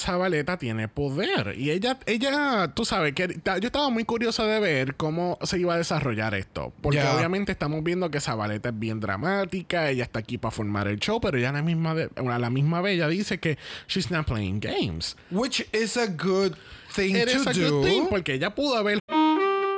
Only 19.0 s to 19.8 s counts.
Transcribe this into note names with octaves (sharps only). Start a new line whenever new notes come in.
D#4
G4